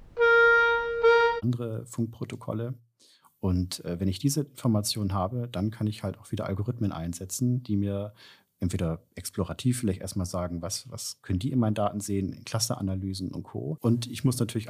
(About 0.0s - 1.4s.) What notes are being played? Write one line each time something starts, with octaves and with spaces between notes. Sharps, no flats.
A#4
A#4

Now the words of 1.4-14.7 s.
andere Funkprotokolle. Und äh, wenn ich diese Information habe, dann kann ich halt auch wieder Algorithmen einsetzen, die mir entweder explorativ vielleicht erstmal sagen, was, was können die in meinen Daten sehen, in Clusteranalysen und Co. Und ich muss natürlich